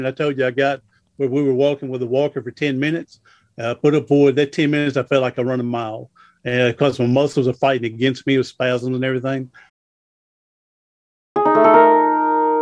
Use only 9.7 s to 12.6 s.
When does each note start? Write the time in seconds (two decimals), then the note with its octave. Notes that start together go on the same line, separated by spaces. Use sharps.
11.36 G#4
11.45 D#4
11.55 A3
11.64 A4
11.74 A#4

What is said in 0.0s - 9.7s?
and I told you I got where we were walking with a walker for 10 minutes, Uh, put up forward that 10 minutes, I felt like I run a mile. And because my muscles are fighting against me with spasms and everything.